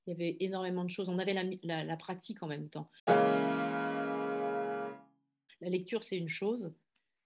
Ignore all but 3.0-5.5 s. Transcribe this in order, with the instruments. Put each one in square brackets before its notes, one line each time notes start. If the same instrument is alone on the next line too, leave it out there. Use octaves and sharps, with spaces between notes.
[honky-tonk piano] C#3 E3 G#3 A#3 C#4